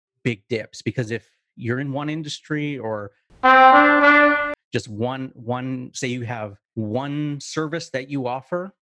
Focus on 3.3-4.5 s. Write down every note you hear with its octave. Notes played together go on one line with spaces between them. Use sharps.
C4
D4
D4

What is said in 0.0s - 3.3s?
big dips because if you're in one industry or